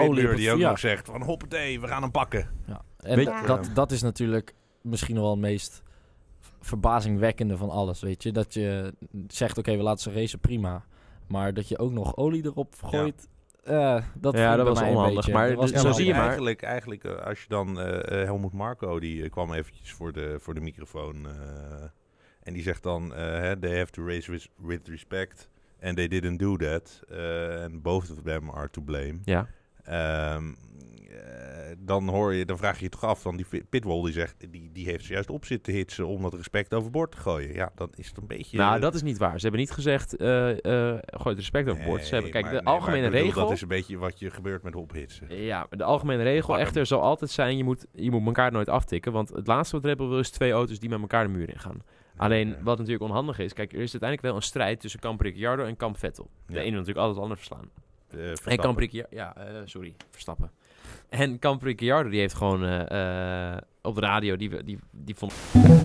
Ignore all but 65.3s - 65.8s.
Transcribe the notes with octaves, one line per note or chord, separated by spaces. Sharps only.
G2 B3
D#3
E3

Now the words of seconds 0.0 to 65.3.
olie die het- ook ja. nog zegt van hoppatee, we gaan hem pakken. Ja. En Weet- Ja. dat, dat is natuurlijk misschien nog wel het meest verbazingwekkende van alles, weet je. Dat je zegt, oké, we laten ze racen, prima. Maar dat je ook nog olie erop gooit, eh, dat Ja, dat bij was mij een onhandig, beetje- maar dat was dus- niet zo zie je handig. maar. Eigenlijk, eigenlijk eh, als je dan eh, eh, Helmoet Marco, die eh, kwam eventjes voor de, voor de microfoon. eh, en die zegt dan, eh, hè, they have to race with, with respect. And they didn't do that. eh, and both of them are to blame. Ja. Ehm, eh, dan hoor je, dan vraag je je toch af, dan die Pi- Pitwall die zegt, die, die heeft zojuist op zitten hitsen om dat respect overboord te gooien. Ja, dan is het een beetje... Nou, dat is niet waar. Ze hebben niet gezegd, eh eh gooi het respect overboord. Ze hebben, kijk, maar- de nee, algemene bedoel, regel... Dat is een beetje wat je gebeurt met ophitsen. Ja, de algemene regel echter zal altijd zijn, je moet, je moet elkaar nooit aftikken. Want het laatste wat Red Bull wil is twee auto's die met elkaar de muur ingaan. Alleen, Ja. wat natuurlijk onhandig is, kijk, er is uiteindelijk wel een strijd tussen Camp Ricciardo en Camp Vettel. De Ja. ene wil natuurlijk altijd de ander verslaan. Eh, En. Camp Ricciardo, ja, eh, sorry, Verstappen. En Camp Ricciardo, die heeft gewoon eh, eh, op de radio, die, die, die vond